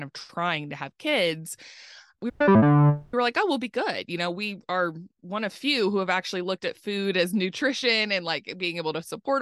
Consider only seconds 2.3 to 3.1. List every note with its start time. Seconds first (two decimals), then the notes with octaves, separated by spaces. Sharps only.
2.40 D4
2.48 G3
2.55 A2
2.62 D3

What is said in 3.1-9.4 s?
were like, oh, we'll be good. You know, we are one of few who have actually looked at food as nutrition and like being able to support